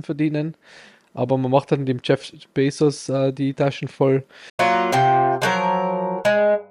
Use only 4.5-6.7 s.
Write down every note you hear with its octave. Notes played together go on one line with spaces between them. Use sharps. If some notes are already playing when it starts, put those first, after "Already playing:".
F#3 A#3 F4
C3 F4 G5
F3 F#3 A#4
G#3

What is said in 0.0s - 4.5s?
verdienen, aber man macht halt nicht dem Jeff Bezos äh, die Taschen voll,